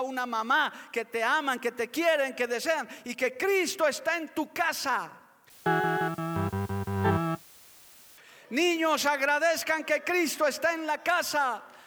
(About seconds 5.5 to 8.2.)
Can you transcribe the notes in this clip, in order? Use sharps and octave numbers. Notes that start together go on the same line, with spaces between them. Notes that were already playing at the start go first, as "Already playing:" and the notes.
E3 F#4 G#4
E3
E3
E3
G2
G2
G2
G2
E3 G4 A4